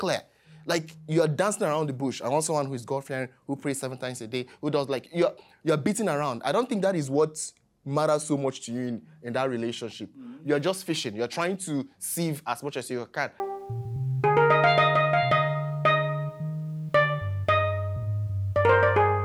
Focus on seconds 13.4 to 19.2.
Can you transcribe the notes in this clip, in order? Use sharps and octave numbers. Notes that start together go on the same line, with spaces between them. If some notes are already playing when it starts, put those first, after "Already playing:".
Already playing: G4
A#2
A#2
C3
D3 G#4
A#4
D#5
F5
D#5
D#5
F5
C3
D3 D#5
D#5
D#3
D3 D5
G2
G2 D#5
A#2
G#2
G2
G2 D5
A#4
C5
D5
G#4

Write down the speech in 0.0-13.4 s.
clear. Like you're dancing around the bush. I want someone who is fearing, who prays seven times a day, who does like you're you're beating around. I don't think that is what matters so much to you in, in that relationship. Mm-hmm. You're just fishing. You're trying to sieve as much as you can.